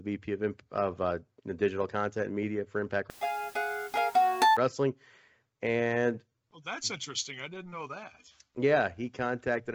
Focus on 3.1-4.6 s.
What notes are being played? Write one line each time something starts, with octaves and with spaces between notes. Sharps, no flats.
G#4 F5 G#5
G#4 F5 F#5
G#4 A#4 F5
A#3 F#4
A5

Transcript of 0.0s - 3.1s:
VP of of uh, the digital content and media for Impact